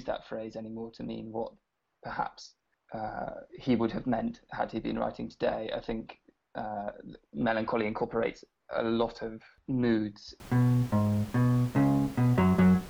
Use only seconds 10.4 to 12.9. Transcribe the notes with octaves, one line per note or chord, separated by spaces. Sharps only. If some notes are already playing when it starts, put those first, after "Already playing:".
B2
G#2
B2
C#2 C#3
B2
F#2 F#3
F#2 F#3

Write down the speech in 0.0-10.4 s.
that phrase anymore to mean what perhaps uh, he would have meant had he been writing today. I think uh, melancholy incorporates a lot of moods